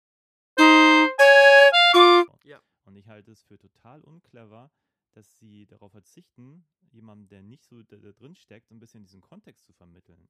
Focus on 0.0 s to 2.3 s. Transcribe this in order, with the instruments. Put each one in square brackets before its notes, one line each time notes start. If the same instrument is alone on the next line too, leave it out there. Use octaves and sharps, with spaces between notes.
[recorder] D#4 [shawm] C5
[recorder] C#5 [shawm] G#5
[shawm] F5
[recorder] F4 [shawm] D6